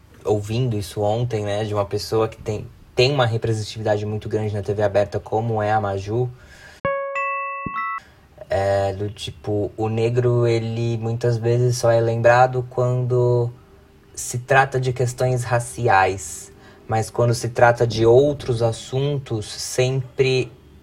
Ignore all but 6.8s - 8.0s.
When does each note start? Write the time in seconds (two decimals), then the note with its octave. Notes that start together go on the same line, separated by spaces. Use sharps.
6.85 C#5
7.15 C#6 B6 E7
7.74 C#6 E6 B6